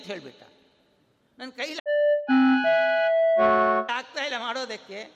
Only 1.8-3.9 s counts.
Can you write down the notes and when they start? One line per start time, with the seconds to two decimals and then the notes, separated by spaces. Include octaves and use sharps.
1.86 D5
2.28 C4 G#5 F#6
2.64 E5
3.38 A3 F#4 C#5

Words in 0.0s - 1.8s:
ಹೇಳಿಬಿಟ್ಟ. ನನ್ನ ಕೈಲಿ